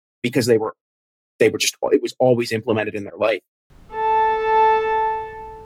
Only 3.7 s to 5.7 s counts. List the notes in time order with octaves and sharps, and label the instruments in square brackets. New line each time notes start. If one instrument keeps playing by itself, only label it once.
[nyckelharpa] A4 A5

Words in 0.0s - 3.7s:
because they were they were just, it was always implemented in their life.